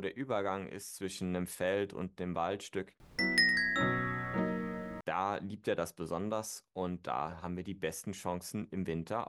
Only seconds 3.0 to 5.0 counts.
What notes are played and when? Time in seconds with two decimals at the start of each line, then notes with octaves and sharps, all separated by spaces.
3.18 F#3 B3 E4 B6
3.38 A#6
3.49 A#6
3.57 G#6
3.76 B2 F#3 C#4 E6
4.34 F#3 A#3 D#4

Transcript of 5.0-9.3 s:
da liebt er das besonders und da haben wir die besten Chancen im Winter